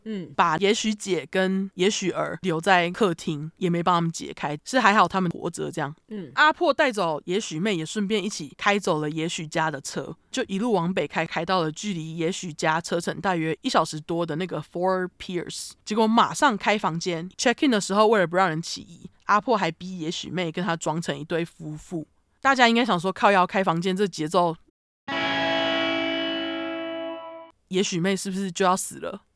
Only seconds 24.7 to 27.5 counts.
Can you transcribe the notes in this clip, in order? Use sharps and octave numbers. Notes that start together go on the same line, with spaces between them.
C#4 E4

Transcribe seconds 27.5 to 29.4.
也许妹是不是就要死了？